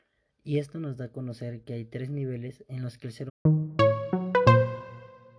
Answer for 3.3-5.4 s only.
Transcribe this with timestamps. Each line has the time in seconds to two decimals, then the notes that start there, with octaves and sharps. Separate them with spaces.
3.45 D#3
3.79 A2 C#5
4.13 F#3
4.35 B4
4.47 A#2 C5